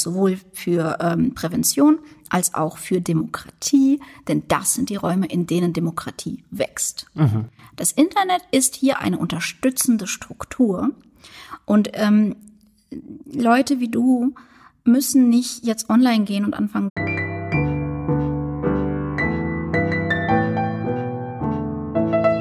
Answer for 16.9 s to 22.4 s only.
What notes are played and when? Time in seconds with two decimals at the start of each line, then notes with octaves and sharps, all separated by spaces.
16.97 G2 E3 G3 B6
17.07 D7
17.17 B6
17.52 D2 D3 B3 D7
18.08 D2 D3 B3
18.63 D2 D3 G3 B3
19.18 E2 E3 A3 B6
19.73 G2 E3 B3 B6
19.92 B6
20.10 A6
20.28 A2 E3 B3 G5
20.57 G5
20.84 B2 B3
21.39 E2 D3 A3
21.94 A2 E3 A3 E5
22.13 E5
22.24 E5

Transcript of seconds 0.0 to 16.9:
sowohl für ähm, Prävention als auch für Demokratie, denn das sind die Räume, in denen Demokratie wächst. Mhm. Das Internet ist hier eine unterstützende Struktur und ähm, Leute wie du müssen nicht jetzt online gehen und anfangen,